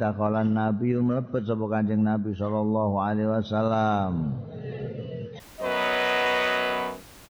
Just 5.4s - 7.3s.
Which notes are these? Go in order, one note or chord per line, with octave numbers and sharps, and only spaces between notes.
F#2 F#3 B3 B4 D#5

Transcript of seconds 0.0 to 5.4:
taqalan Nabi mlebet sapa Kanjeng Nabi sallallahu alaihi wasallam.